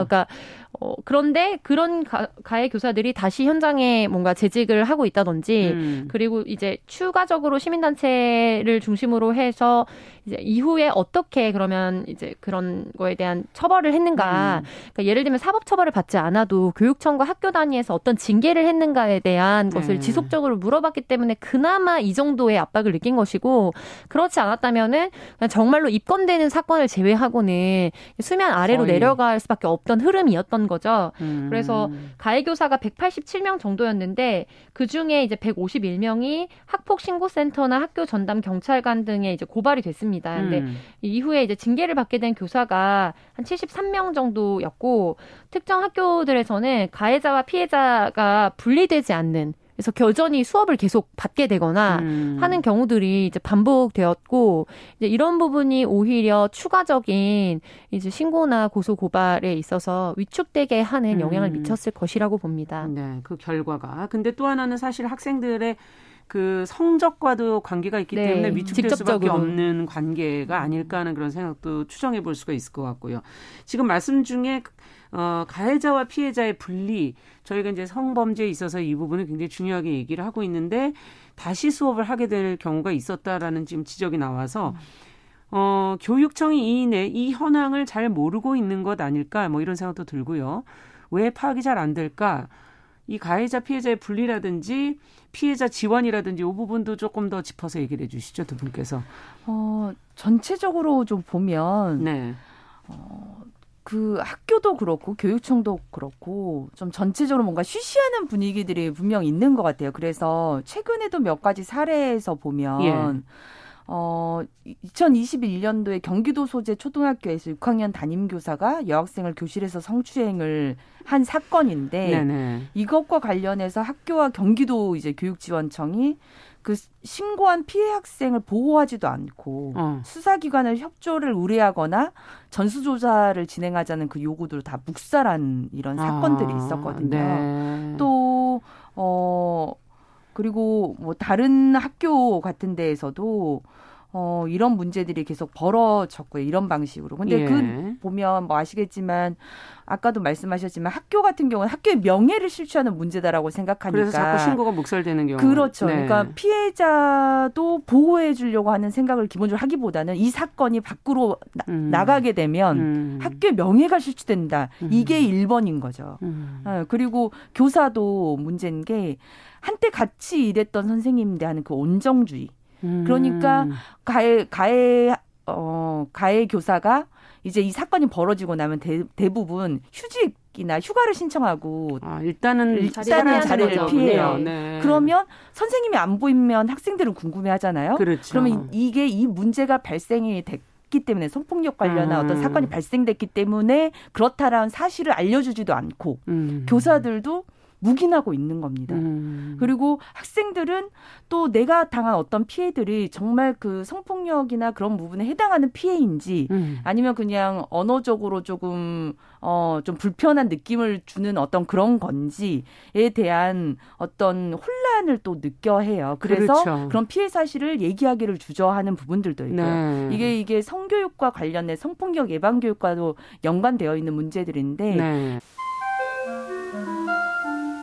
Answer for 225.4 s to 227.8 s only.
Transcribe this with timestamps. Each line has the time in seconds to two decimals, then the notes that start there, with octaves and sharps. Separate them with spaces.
225.58 C6
225.81 G5
225.99 C5
226.25 A#3
226.48 F#4
226.72 G#3
226.87 E4
227.07 F5
227.44 D4